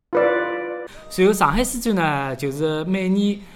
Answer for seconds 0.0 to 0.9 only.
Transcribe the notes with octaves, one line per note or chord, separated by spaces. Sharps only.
F4 B4 D5